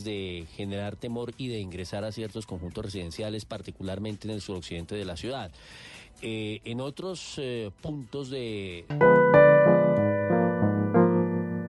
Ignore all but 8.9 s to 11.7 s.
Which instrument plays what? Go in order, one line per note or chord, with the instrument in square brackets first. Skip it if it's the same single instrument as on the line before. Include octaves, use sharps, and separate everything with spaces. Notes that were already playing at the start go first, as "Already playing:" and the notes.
Already playing: [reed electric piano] D3
[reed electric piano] F3 G#3 B3 [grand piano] B4
[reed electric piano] D3 [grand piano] D5
[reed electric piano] F3 G#3 B3
G#2
F3 A#3
G#2
F3 A#3